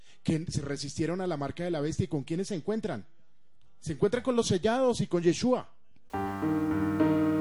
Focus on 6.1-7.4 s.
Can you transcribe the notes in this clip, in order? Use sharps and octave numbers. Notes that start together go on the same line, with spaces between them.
G2 G4
D#3
G2
D#3 D#4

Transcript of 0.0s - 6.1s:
que se resistieron a la marca de la bestia y con quienes se encuentran. Se encuentran con los sellados y con Yeshua.